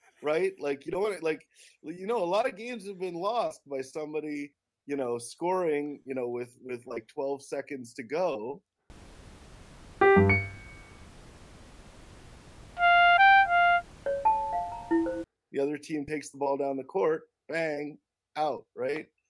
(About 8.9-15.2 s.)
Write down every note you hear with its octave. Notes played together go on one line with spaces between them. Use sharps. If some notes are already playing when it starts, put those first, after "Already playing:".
G4
G2
C#7
F5
G5
F5
C#5
A5
F5
A#5
E4
C5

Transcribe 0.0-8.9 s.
right? Like you know what? Like you know, a lot of games have been lost by somebody you know scoring you know with with like 12 seconds to go.